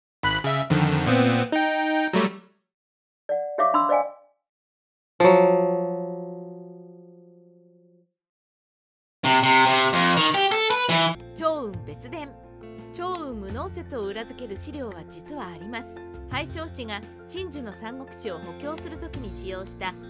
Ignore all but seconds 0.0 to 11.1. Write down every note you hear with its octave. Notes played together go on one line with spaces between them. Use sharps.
G#1 B5 F#6
C#3 E5
F2 D3 D#3
A#2 B3 C4
D#4 G5
F#3 G3 A3
D5 F#5
G4 C#5 E5 F5 C#6 D6
D4 B5 C6 E6
C5 D5 D#5 F5 G5 G#5
F3 F#3
C3
C3
C3
F2
D#3
G4
A4
B4
E3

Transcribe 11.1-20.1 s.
趙雲別伝趙雲無能説を裏付ける資料は実はあります。廃将氏が陳樹の三国志を補強する時に使用した